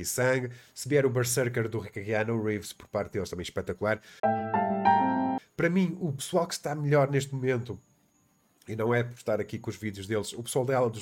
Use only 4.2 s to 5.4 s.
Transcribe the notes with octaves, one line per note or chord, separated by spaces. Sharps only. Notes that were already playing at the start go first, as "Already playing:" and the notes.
A2 E5 G5
A2
G3 F5 A5
G3
A2 G5 A#5
C4
C4